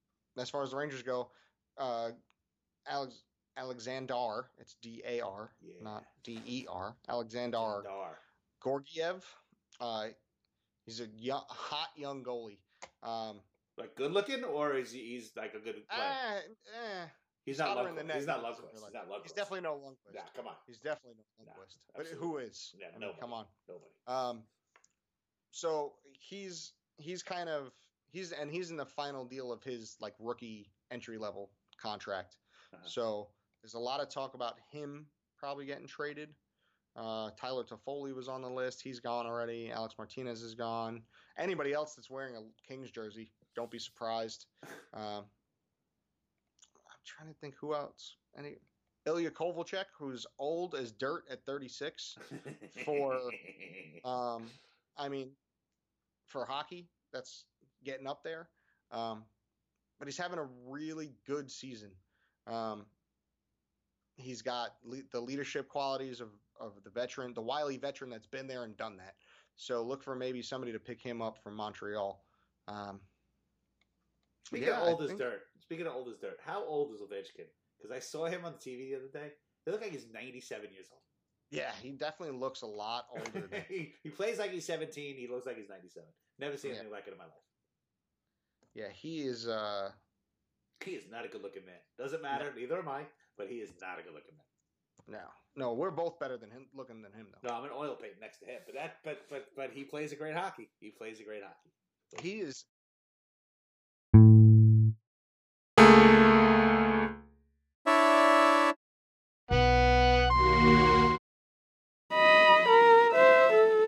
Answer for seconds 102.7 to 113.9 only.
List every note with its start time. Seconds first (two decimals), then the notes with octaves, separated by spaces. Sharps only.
104.14 A2
105.78 C#2 A3 A#3 G#4
107.86 D4 E4 C#5 D5 E5
109.51 B1 B3 F#5
110.30 D#2 A#3 F#4 C6
112.14 D#5 B5
112.69 A#4
113.12 C5 E5
113.53 A4